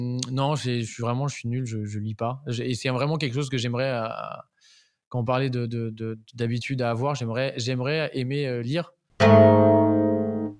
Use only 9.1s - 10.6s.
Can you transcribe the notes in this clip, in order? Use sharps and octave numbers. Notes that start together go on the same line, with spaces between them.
G#2 D#3 A3